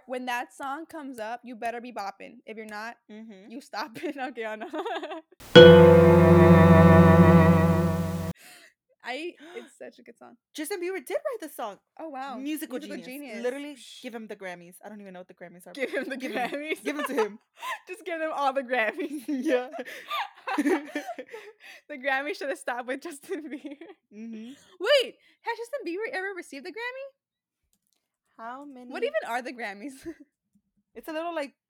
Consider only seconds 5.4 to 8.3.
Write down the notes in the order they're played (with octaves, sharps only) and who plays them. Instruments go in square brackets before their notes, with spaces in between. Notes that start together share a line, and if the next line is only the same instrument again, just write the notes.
[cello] F#2 E3 [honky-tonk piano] F3 F#7 [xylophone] B4